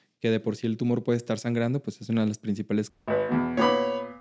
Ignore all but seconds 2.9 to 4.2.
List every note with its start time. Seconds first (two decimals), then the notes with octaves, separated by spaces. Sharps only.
3.08 G#1 B4
3.29 E2 B2
3.57 A#2 B3 C#5 B5 D6